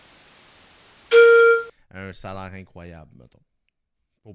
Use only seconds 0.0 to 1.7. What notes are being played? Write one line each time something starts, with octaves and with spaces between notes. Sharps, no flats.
A#4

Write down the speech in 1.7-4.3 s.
un salaire incroyable, mettons. Pour